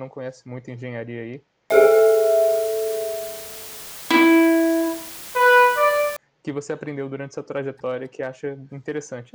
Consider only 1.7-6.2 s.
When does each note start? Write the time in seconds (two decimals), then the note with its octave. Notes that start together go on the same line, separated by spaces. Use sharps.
1.71 G#4 A4 E5
4.10 E4
5.36 B4
5.77 D5